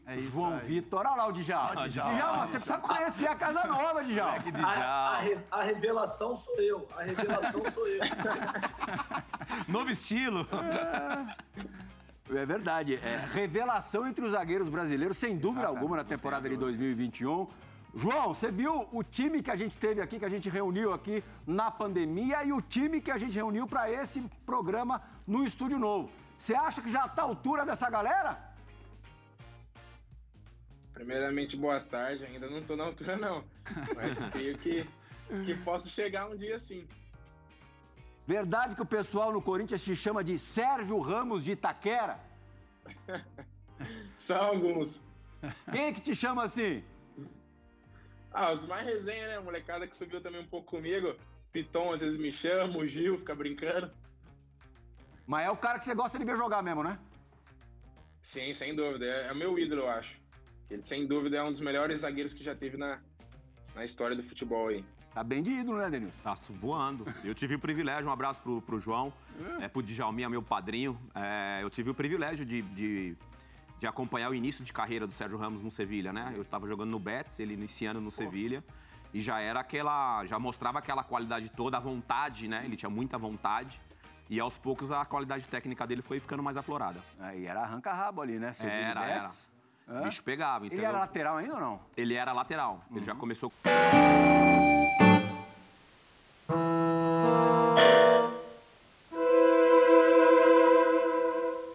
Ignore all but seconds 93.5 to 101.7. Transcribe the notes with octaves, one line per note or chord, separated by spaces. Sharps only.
F2 B4 D5 G#5
D2 D4 G5
G#2 F#3 A3 D4
E3
A#3
B4 D5 E5
E4 B4 C5